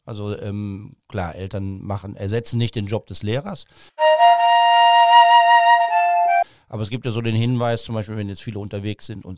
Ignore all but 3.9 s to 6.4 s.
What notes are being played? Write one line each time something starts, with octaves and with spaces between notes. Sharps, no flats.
D#5 A#5
F5 A#5
F5 A#5
A#5
F5 A5
G5